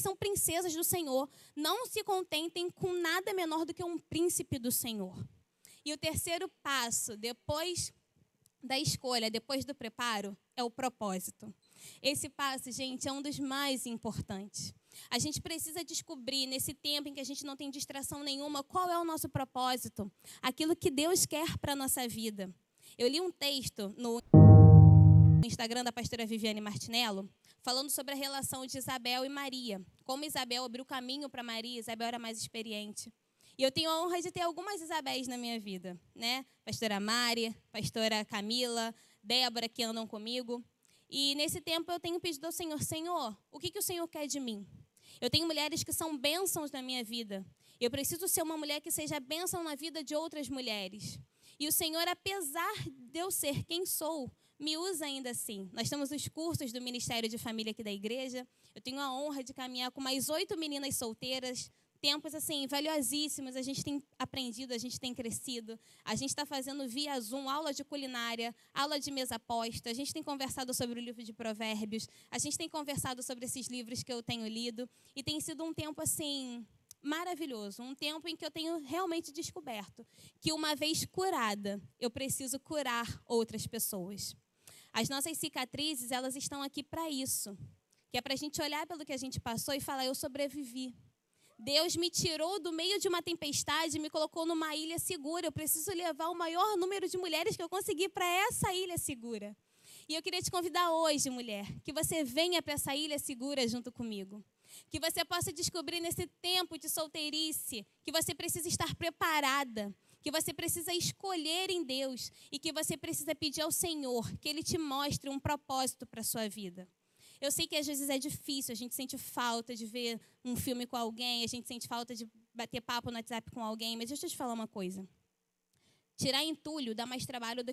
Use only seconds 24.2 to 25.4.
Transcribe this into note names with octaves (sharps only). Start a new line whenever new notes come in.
E2 G#2 D#3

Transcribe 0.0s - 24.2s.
são princesas do Senhor. Não se contentem com nada menor do que um príncipe do Senhor. E o terceiro passo, depois da escolha, depois do preparo, é o propósito. Esse passo, gente, é um dos mais importantes. A gente precisa descobrir, nesse tempo em que a gente não tem distração nenhuma, qual é o nosso propósito, aquilo que Deus quer para a nossa vida. Eu li um texto no